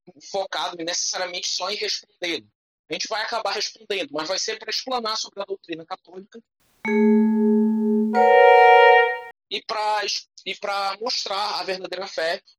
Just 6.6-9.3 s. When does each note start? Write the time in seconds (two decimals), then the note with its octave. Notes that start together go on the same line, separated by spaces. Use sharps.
6.85 A3 G#4
8.15 A#4 B4 C#5 F#5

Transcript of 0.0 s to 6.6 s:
focado necessariamente só em responder. A gente vai acabar respondendo, mas vai ser para explanar sobre a doutrina católica